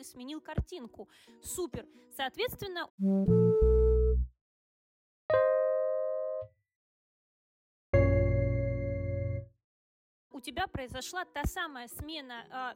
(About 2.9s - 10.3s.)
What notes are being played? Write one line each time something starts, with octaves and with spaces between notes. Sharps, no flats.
G3
A#2 F3 A4
B1
C5 D#5
A1 F#2 A#2 C#5 C7